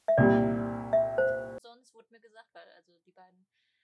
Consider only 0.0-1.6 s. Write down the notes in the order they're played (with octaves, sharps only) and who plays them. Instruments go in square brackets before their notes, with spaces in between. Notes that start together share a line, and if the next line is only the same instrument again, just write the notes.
[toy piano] E5
[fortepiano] C2 A#2 G3 [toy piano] D5
[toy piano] E5
C5